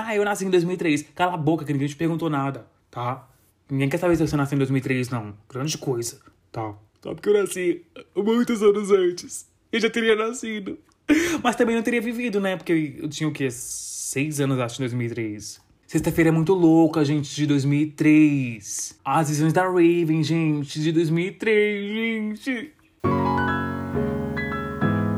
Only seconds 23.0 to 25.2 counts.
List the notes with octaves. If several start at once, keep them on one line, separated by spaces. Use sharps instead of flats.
F#2 C#3 F#3 A#3 C#4 C#6
B5
A#5
G#5 B5
F#6
E6 G#6
D#2 C#3 G#3 C#4
G#6 B6
E6 G#6
G#2 E3 G#3 B3 E6 G#6